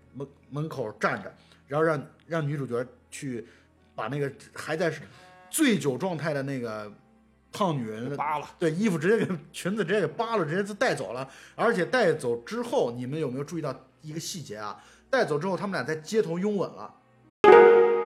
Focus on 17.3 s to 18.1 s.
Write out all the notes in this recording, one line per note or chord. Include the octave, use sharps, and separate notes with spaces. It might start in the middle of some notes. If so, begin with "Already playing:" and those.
F#4 G#4 A#4